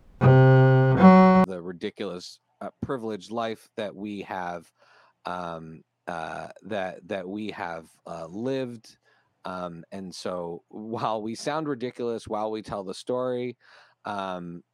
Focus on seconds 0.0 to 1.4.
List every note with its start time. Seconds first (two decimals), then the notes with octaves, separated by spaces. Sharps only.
0.21 C3
0.98 F#3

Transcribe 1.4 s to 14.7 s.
the ridiculous uh, privileged life that we have um, uh, that that we have uh, lived. Um, and so while we sound ridiculous while we tell the story, um,